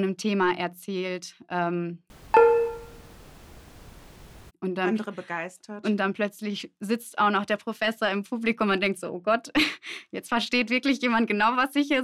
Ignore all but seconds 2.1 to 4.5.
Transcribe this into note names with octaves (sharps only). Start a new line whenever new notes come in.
A#4 A5